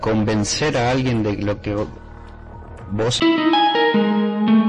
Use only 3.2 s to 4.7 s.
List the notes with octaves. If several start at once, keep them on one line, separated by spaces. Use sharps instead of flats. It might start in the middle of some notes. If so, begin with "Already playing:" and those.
E4
D#4
G#5
A#4
G#3
A3